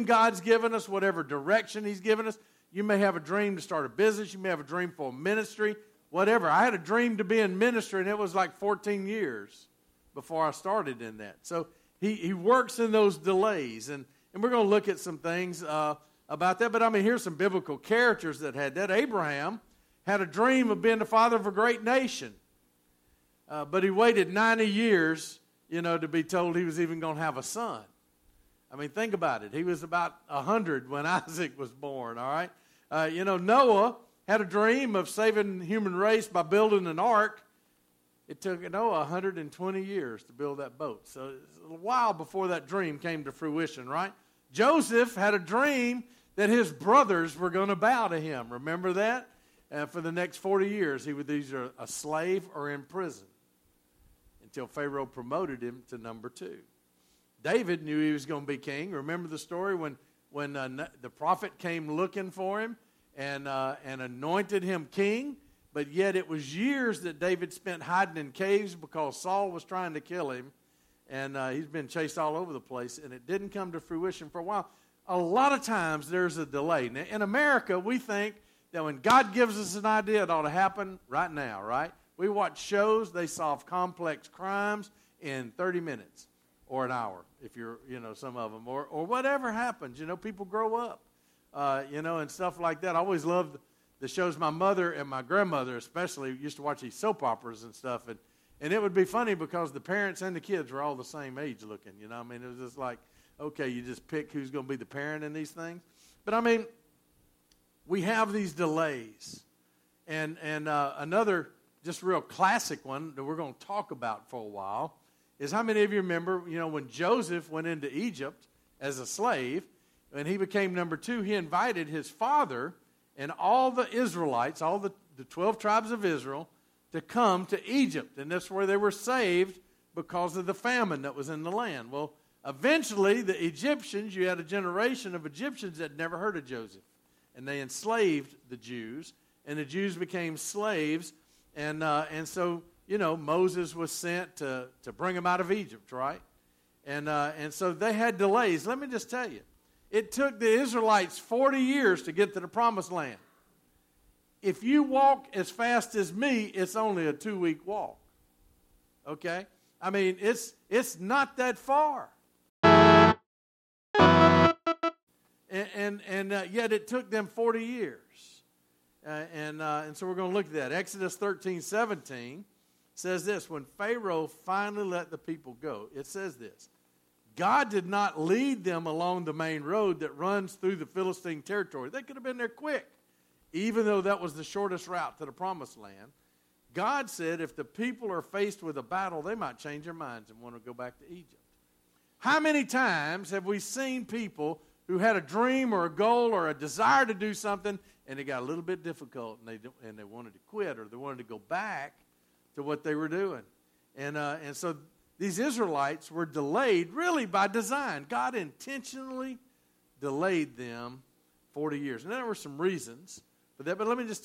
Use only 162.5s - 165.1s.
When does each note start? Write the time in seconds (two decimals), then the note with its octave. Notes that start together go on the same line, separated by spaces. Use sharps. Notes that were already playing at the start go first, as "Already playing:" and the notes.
162.64 F#2 E3 A3 E4 G#4
163.95 G#4
163.99 F#2 E3 B3 D4 F#4
164.21 E4
164.44 E4
164.67 E4
164.83 E4